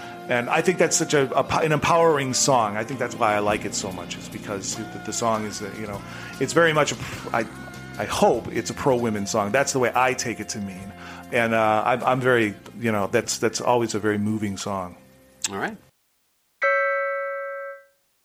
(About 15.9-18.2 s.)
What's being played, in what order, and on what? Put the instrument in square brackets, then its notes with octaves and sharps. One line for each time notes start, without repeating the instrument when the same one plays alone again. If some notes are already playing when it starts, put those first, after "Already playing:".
[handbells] C#5 E6 G6 B6 C#7